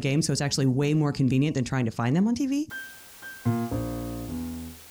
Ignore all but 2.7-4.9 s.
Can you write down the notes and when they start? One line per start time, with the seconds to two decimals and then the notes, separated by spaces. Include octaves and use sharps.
2.71 G6
3.22 G6
3.45 A#2
3.71 A#1
4.28 E2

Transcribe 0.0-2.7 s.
games. So it's actually way more convenient than trying to find them on TV.